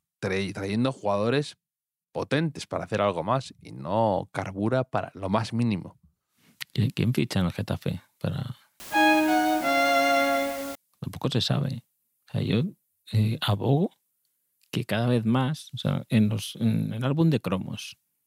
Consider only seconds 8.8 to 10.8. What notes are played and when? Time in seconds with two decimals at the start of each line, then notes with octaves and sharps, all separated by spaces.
8.92 D#4 G#5
9.28 F#5
9.63 C#4 F5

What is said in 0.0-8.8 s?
tra- trayendo jugadores potentes para hacer algo más y no carbura para lo más mínimo. ¿Quién- ¿Quién ficha en el Getafe? Para...